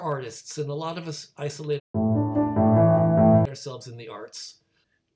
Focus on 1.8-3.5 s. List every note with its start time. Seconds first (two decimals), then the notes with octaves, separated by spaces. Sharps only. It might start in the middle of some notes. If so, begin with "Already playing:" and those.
1.94 A2
2.15 D4
2.36 D4
2.56 A2
2.76 E3
2.97 E3
3.17 A2